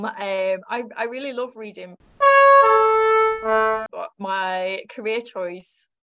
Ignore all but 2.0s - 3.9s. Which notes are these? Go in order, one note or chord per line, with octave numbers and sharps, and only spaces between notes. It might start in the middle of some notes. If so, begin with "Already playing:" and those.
C#5
A4
A3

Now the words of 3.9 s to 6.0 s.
but my career choice,